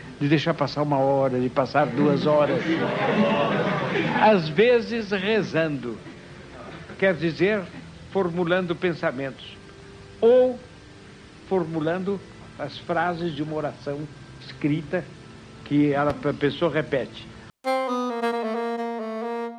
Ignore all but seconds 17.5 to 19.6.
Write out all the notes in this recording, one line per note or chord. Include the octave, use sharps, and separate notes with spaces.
C4
B3
A#3
A#3
A#3
A3
A#3
A#3
A3
A#3